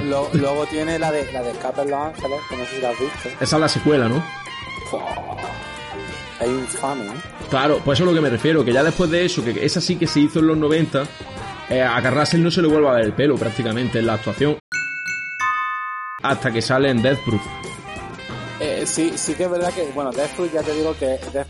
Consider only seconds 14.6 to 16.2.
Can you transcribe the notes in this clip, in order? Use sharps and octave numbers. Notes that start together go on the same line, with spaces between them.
F#6 C#7 E7
F#6 C#7 E7
C6 D#6 A6 C#7